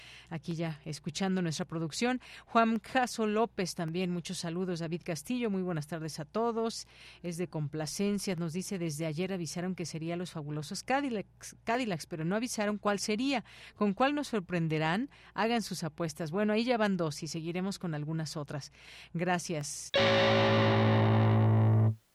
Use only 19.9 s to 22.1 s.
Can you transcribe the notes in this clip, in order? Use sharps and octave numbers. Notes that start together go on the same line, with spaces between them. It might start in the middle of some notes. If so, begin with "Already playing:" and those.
A2 G4 C#5